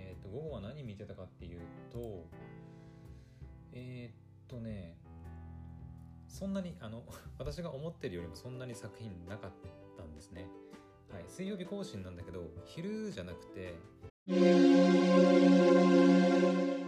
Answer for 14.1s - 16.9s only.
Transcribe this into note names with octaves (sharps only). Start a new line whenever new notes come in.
F#3 C#4 F4 C5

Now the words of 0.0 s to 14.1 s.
えー、と午後は何見てたかっていうとえっ、とねそんなにあの 私が思ってるよりもそんなに作品なかったんですね、はい、水曜日更新なんだけど昼じゃなくて